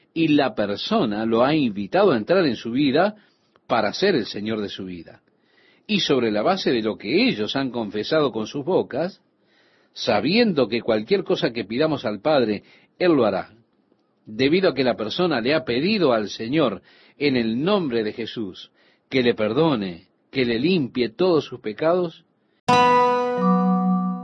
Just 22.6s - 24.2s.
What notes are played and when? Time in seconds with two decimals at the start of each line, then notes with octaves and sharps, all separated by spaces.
22.68 B3 B5
23.37 F#3 D6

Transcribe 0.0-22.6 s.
y la persona lo ha invitado a entrar en su vida para ser el Señor de su vida. Y sobre la base de lo que ellos han confesado con sus bocas, sabiendo que cualquier cosa que pidamos al Padre, Él lo hará, debido a que la persona le ha pedido al Señor en el nombre de Jesús que le perdone, que le limpie todos sus pecados,